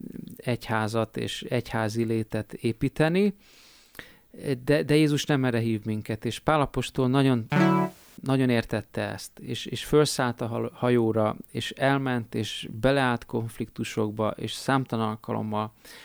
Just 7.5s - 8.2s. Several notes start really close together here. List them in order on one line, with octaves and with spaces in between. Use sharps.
D3 F#3 E4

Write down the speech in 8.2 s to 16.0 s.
nagyon értette ezt, és, és felszállt a hajóra, és elment, és beleállt konfliktusokba, és számtalan alkalommal